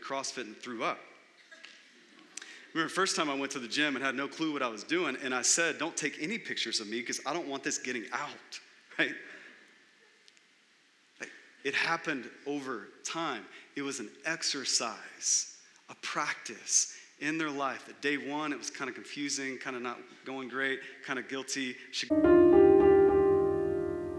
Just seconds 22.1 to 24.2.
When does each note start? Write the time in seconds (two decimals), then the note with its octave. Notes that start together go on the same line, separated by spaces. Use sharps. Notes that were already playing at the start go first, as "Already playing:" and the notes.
Already playing: D4 D#4
22.24 F4
22.53 G4
22.80 G4
23.08 G4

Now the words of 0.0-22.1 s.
CrossFit and threw up. I remember the first time I went to the gym and had no clue what I was doing, and I said, Don't take any pictures of me because I don't want this getting out, right? It happened over time. It was an exercise, a practice in their life that day one it was kind of confusing kind of not going great kind of guilty should